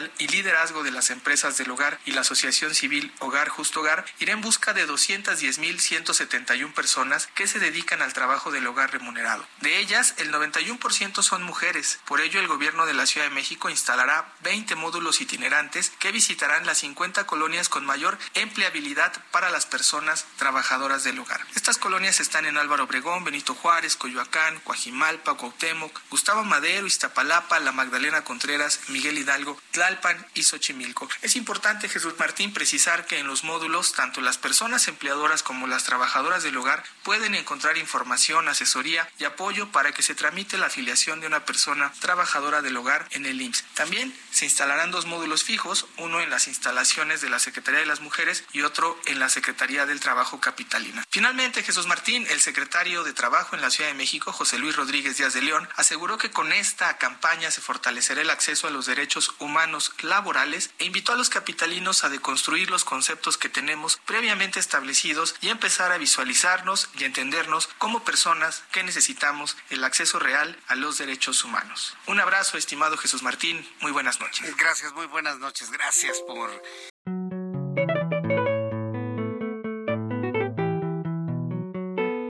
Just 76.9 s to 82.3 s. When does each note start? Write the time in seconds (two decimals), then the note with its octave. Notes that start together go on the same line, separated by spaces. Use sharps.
77.07 F#3
77.31 F#3
77.54 C#3
77.77 E3 C#5
77.89 E5
77.95 D5
78.01 E3
78.12 D5
78.24 A2
78.30 C#5
78.37 B4
78.46 A2 C#5
78.71 A2
78.94 B3
79.18 A3
79.41 A3
79.64 A3
79.88 A2 D5
80.11 B3
80.23 F#4
80.34 A2 A4
80.40 G4
80.58 E3 G4
80.82 E3
81.05 E3
81.28 B2
81.51 F#3
81.74 F#3
81.98 B3 A4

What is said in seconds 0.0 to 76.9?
y liderazgo de las empresas del hogar y la Asociación Civil Hogar Justo Hogar irá en busca de 210.171 personas que se dedican al trabajo del hogar remunerado. De ellas, el 91% son mujeres. Por ello, el gobierno de la Ciudad de México instalará 20 módulos itinerantes que visitarán las 50 colonias con mayor empleabilidad para las personas trabajadoras del hogar. Estas colonias están en Álvaro Obregón, Benito Juárez, Coyoacán, Coajimalpa, Cuauhtémoc, Gustavo Madero, Iztapalapa, La Magdalena Contreras, Miguel Hidalgo, Tlalpan y Xochimilco. Es importante, Jesús Martín, precisar que en los módulos tanto las personas empleadoras como las trabajadoras del hogar pueden encontrar información, asesoría y apoyo para que se tramite la afiliación de una persona trabajadora del hogar en el IMSS. También se instalarán dos módulos fijos, uno en las instalaciones de la Secretaría de las Mujeres y otro en la Secretaría del Trabajo Capitalina. Finalmente, Jesús Martín, el secretario de Trabajo en la Ciudad de México, José Luis Rodríguez Díaz de León, aseguró que con esta campaña se fortalecerá el acceso a los derechos humanos laborales e invitó a los capitalinos a deconstruir los conceptos que tenemos previamente establecidos y empezar a visualizarnos y entendernos como personas que necesitamos el acceso real a los derechos humanos. Un abrazo, estimado Jesús Martín. Muy buenas noches. Gracias, muy buenas noches. Gracias por